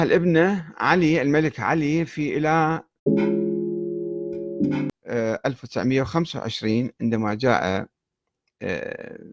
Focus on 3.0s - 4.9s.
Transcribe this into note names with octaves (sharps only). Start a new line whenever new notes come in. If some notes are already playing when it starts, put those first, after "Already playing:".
E3 G#3 C#4 F4
D3 G3 C4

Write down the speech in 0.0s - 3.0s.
الابنة علي الملك علي في إلى